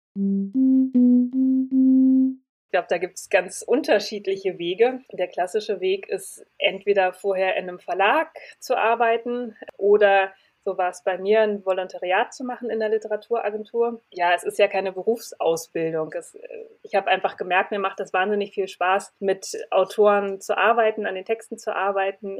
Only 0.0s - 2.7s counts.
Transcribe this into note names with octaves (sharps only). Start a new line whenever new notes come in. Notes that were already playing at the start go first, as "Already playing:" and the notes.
G3
C4
B3
C4
C4